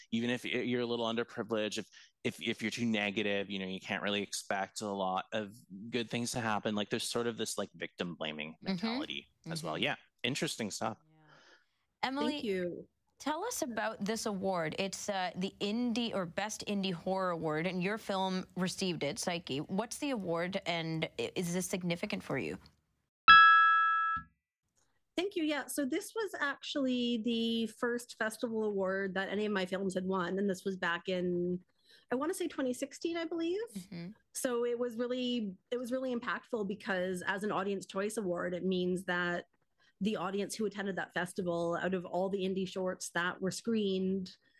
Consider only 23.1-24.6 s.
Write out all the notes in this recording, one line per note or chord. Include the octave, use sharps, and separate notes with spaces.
E6 G#6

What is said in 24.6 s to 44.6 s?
thank you yeah so this was actually the first festival award that any of my films had won and this was back in i want to say 2016 i believe so it was really it was really impactful because as an audience choice award it means that the audience who attended that festival, out of all the indie shorts that were screened,